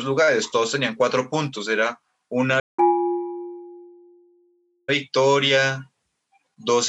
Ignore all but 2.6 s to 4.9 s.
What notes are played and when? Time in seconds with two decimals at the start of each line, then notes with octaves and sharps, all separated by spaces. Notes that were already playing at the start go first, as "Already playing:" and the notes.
2.79 F4 G#5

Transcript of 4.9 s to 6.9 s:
victoria, dos